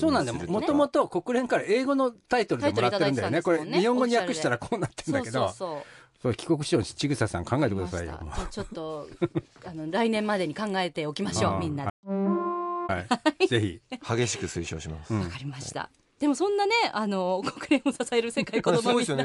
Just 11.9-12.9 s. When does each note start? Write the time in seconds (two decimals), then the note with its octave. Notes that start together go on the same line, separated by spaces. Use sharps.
12.06 G3
12.28 F4